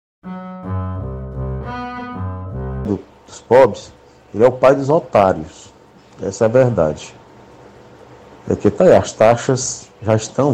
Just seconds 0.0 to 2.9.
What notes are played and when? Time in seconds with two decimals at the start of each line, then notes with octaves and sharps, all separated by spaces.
0.25 F#3
0.63 F#2
1.00 C2
1.32 C2
1.64 B3
2.13 F#2
2.50 C2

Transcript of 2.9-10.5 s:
do- dos pobres, ele é o pai dos otários. Essa é a verdade. É que tá aí, as taxas já estão